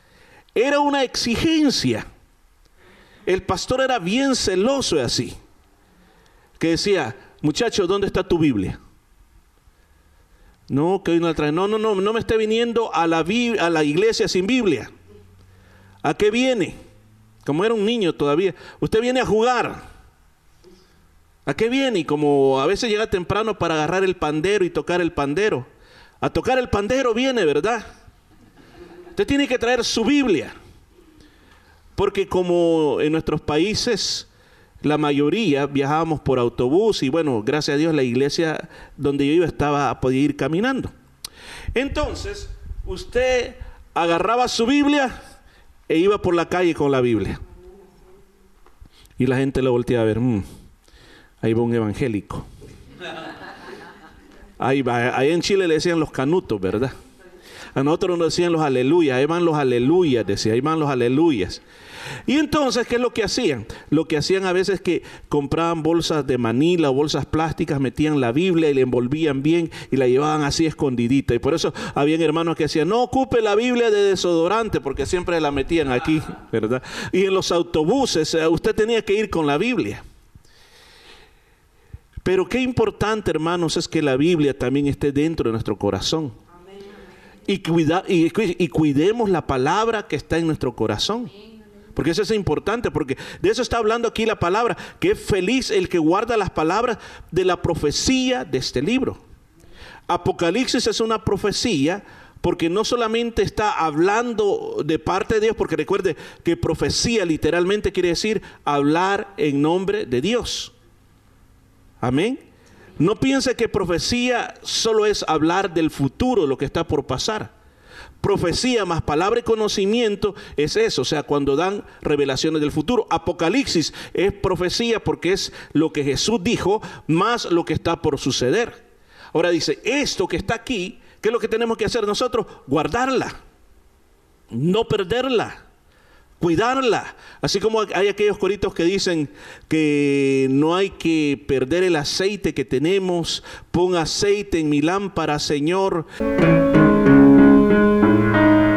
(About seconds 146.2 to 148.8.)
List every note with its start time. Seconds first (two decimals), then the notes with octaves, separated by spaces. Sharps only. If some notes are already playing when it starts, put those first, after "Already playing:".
Already playing: A3 C#4
146.38 F#3
146.42 E3 C#4
146.74 D#3 G#3
147.06 C#3 G#3
147.38 G#3
147.70 G#3
148.02 A2
148.34 D#4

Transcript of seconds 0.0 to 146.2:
era una exigencia. El pastor era bien celoso de así. que decía, muchachos, ¿dónde está tu Biblia? No, que hoy no la. No, no, no, no me esté viniendo a la, a la iglesia sin Biblia. ¿A qué viene? Como era un niño todavía. Usted viene a jugar. ¿A qué viene? Y como a veces llega temprano para agarrar el pandero y tocar el pandero. A tocar el pandero viene, ¿verdad? Usted tiene que traer su Biblia. Porque como en nuestros países la mayoría viajábamos por autobús y bueno, gracias a Dios la iglesia donde yo iba estaba podía ir caminando. Entonces, usted agarraba su Biblia e iba por la calle con la Biblia. Y la gente lo volteaba a ver, mm, ahí va un evangélico. Ahí va, ahí en Chile le decían los canutos, ¿verdad? A nosotros nos decían los aleluyas, ahí van los aleluyas, decía, ahí van los aleluyas. Y entonces, ¿qué es lo que hacían? Lo que hacían a veces es que compraban bolsas de manila o bolsas plásticas, metían la Biblia y la envolvían bien y la llevaban así escondidita. Y por eso habían hermanos que decían, no ocupe la Biblia de desodorante, porque siempre la metían aquí, ¿verdad? Y en los autobuses eh, usted tenía que ir con la Biblia. Pero qué importante, hermanos, es que la Biblia también esté dentro de nuestro corazón. Y, cuida, y, cuidemos la palabra que está en nuestro corazón. Porque eso es importante, porque de eso está hablando aquí la palabra, que es feliz el que guarda las palabras de la profecía de este libro. Apocalipsis es una profecía porque no solamente está hablando de parte de Dios, porque recuerde que profecía literalmente quiere decir hablar en nombre de Dios. Amén. No piense que profecía solo es hablar del futuro, lo que está por pasar profecía más palabra y conocimiento es eso, o sea, cuando dan revelaciones del futuro. Apocalipsis es profecía porque es lo que Jesús dijo más lo que está por suceder. Ahora dice, esto que está aquí, ¿qué es lo que tenemos que hacer nosotros? Guardarla, no perderla cuidarla. Así como hay aquellos coritos que dicen que no hay que perder el aceite que tenemos, pon aceite en mi lámpara, Señor,